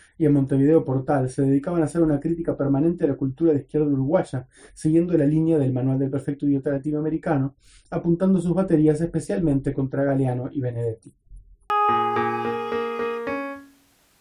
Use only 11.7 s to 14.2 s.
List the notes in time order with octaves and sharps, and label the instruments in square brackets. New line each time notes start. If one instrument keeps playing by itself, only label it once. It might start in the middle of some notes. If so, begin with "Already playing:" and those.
Already playing: [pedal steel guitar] G#4
[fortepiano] A#2
A#2
A#3
A#3
A#3
C#4